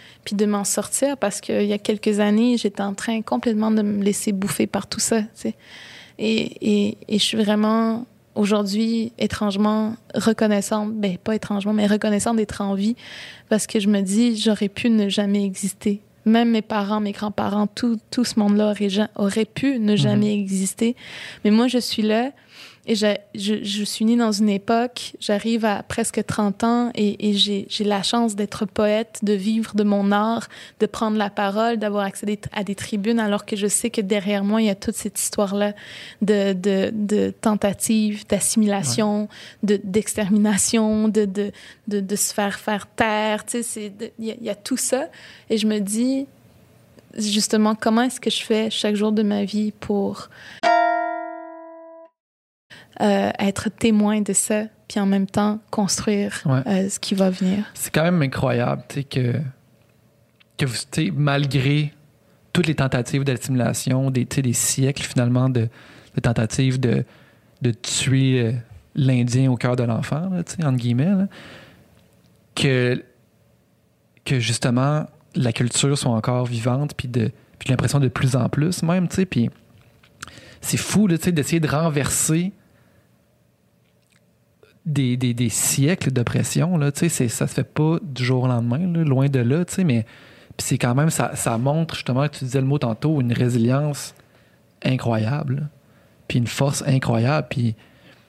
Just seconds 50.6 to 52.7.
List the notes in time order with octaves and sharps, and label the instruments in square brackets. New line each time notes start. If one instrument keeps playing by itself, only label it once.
[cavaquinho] E4 F5 A#5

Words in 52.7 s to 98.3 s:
euh, être témoin de ça, puis en même temps construire Ouais. euh, ce qui va venir. C'est quand même incroyable, tu sais, que, que vous, malgré toutes les tentatives d'assimilation, des, des siècles finalement de, de tentatives de, de tuer euh, l'Indien au cœur de l'enfant, entre guillemets, là, que, que justement la culture soit encore vivante, puis de puis l'impression de plus en plus même, tu sais, puis c'est fou, là, tu sais, d'essayer de renverser des, des, siècles d'oppression, là, ça se fait pas du jour au lendemain, loin de là, mais c'est quand même, ça, montre justement, tu disais le mot tantôt, une résilience incroyable, puis une force incroyable, puis,